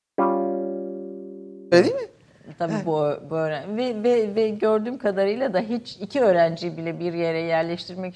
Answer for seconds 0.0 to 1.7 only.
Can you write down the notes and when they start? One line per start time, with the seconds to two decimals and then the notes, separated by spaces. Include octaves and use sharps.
0.18 G3 C#4 F4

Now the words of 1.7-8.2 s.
Öyle değil mi? Tabii bu, bu öğren- ve, ve, ve gördüğüm kadarıyla da hiç iki öğrenciyi bile bir yere yerleştirmek